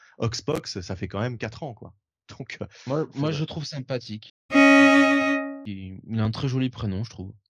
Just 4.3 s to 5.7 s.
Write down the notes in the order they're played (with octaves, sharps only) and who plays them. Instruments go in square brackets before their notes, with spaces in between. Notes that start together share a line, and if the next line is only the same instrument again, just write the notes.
[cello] C#4 D#5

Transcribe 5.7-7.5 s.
Il, a un très joli prénom, je trouve.